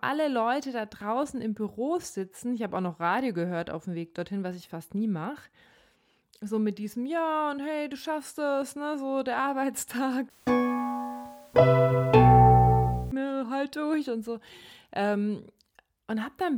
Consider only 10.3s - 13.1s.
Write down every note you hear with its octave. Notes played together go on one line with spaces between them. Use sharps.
B3 D5 G#5 C#6
C3 B4 E5 B5
B1 B2 G4 A4 G#5 A5